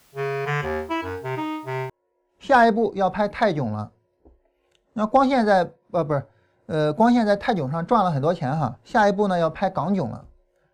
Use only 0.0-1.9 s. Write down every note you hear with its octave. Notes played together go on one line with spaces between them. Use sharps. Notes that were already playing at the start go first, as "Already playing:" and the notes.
C#3
D3
D#2
E4
F#2
C3
D#4
C3